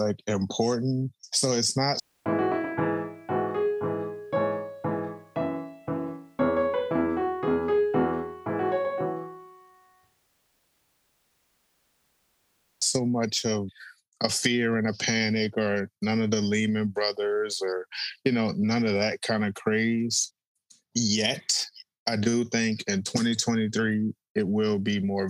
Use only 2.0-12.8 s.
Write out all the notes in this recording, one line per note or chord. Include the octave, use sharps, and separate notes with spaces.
G#2 E3 E4
F#4
E4
E4
G#2 E3
G#2 E3 F#4
G#4
G#2 E3
G#2 E3 C#5
G#2 E3
F#2 E3 E5
F#2 E3
E2 E3 C#5
C#5
B4
E2 E3 E4
F#4
E2 E3 G#4
G#4
E2 E3 F#4
G#2 E3 E4
F#4
C#5
C#5
E3 F#4